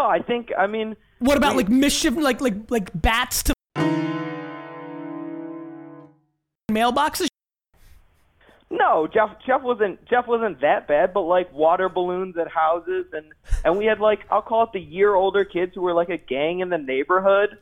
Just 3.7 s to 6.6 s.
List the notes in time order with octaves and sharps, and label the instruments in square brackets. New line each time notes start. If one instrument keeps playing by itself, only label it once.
[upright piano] D3 E3 D#4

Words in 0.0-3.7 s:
I think I mean. What about like mischief, like like like bats to